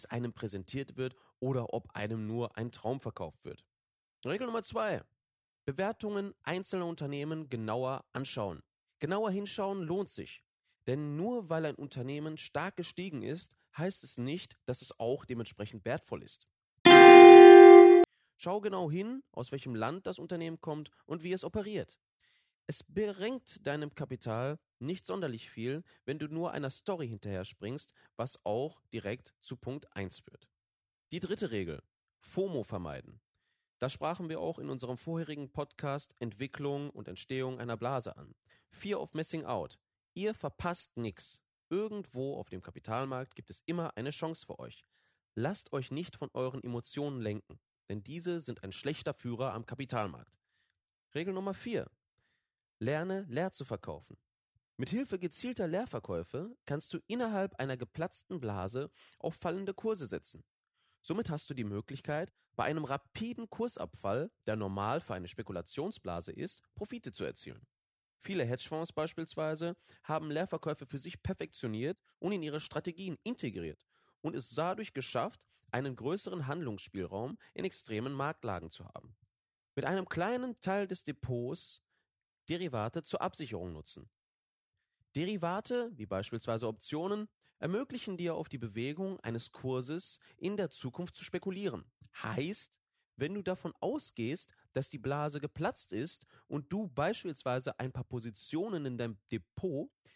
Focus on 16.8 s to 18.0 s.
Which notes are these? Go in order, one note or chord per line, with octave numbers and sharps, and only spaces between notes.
F4 G4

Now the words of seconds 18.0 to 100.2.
Schau genau hin, aus welchem Land das Unternehmen kommt und wie es operiert. Es bringt deinem Kapital nicht sonderlich viel, wenn du nur einer Story hinterher springst, was auch direkt zu Punkt 1 führt. Die dritte Regel. FOMO vermeiden. Das sprachen wir auch in unserem vorherigen Podcast Entwicklung und Entstehung einer Blase an. Fear of Missing Out. Ihr verpasst nichts. Irgendwo auf dem Kapitalmarkt gibt es immer eine Chance für euch. Lasst euch nicht von euren Emotionen lenken, denn diese sind ein schlechter Führer am Kapitalmarkt. Regel Nummer 4. Lerne leer zu verkaufen. Mit Hilfe gezielter Leerverkäufe kannst du innerhalb einer geplatzten Blase auf fallende Kurse setzen. Somit hast du die Möglichkeit, bei einem rapiden Kursabfall, der normal für eine Spekulationsblase ist, Profite zu erzielen. Viele Hedgefonds beispielsweise haben Leerverkäufe für sich perfektioniert und in ihre Strategien integriert und es dadurch geschafft, einen größeren Handlungsspielraum in extremen Marktlagen zu haben. Mit einem kleinen Teil des Depots Derivate zur Absicherung nutzen. Derivate, wie beispielsweise Optionen, ermöglichen dir auf die Bewegung eines Kurses in der Zukunft zu spekulieren. Heißt, wenn du davon ausgehst, dass die Blase geplatzt ist und du beispielsweise ein paar Positionen in deinem Depot